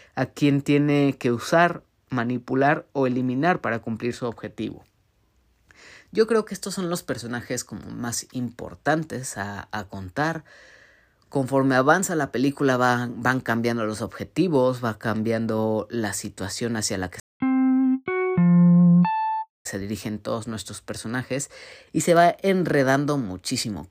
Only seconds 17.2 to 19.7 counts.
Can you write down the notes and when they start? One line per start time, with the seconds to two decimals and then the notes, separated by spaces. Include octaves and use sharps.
17.42 C4
18.08 F#4
18.37 F3
19.05 A5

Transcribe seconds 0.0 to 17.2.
a quién tiene que usar, manipular o eliminar para cumplir su objetivo. Yo creo que estos son los personajes como más importantes a, contar. Conforme avanza la película van cambiando los objetivos, va cambiando la situación hacia la que